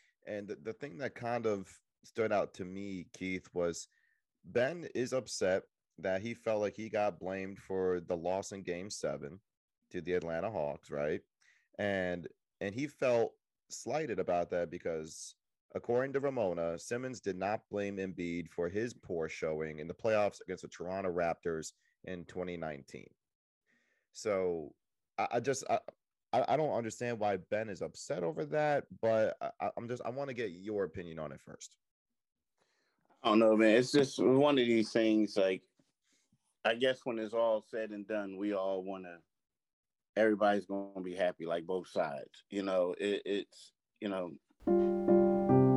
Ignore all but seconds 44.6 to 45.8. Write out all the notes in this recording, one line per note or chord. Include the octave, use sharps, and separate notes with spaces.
G3 F4
G3 F4
C3 G4